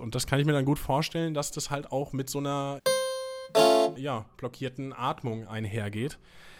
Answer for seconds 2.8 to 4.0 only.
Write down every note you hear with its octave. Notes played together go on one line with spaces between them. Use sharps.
C5
A3 C#4 F4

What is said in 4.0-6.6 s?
ja, blockierten Atmung einhergeht.